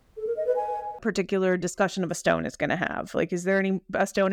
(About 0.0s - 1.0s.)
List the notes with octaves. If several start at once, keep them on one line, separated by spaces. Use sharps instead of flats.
A4
A#4
D#5
B4
G#5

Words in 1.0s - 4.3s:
particular discussion of a stone is going to have. Like, is there any a stone